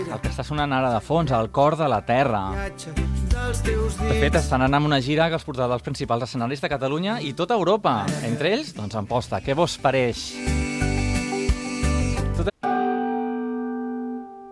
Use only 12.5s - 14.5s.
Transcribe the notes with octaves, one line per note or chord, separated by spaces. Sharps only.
B3 G4 A4 C#5 F#5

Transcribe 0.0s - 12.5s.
el que està sonant ara de fons, El cor de la terra. De fet, estan anant amb una gira que els portarà dels principals escenaris de Catalunya i tota Europa. Entre ells, doncs, Amposta. Què vos pareix? Tot